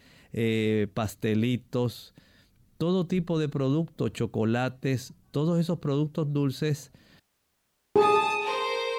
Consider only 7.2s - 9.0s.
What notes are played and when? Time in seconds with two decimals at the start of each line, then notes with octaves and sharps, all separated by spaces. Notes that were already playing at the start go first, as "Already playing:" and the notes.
7.96 G#4 A5 D#6
8.42 A#4 C5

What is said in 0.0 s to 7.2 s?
eh, pastelitos, todo tipo de productos, chocolates, todos esos productos dulces,